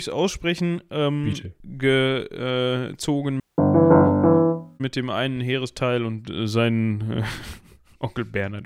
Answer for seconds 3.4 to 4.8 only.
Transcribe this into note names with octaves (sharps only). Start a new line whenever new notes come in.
G1
E3
G1
G1
E3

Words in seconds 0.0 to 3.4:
es aussprechen, ähm, gezogen